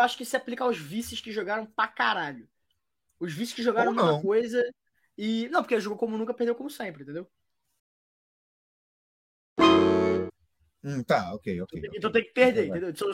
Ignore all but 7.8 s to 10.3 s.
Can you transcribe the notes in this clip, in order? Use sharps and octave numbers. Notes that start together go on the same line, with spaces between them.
F#2 A3 E4 C6 D#6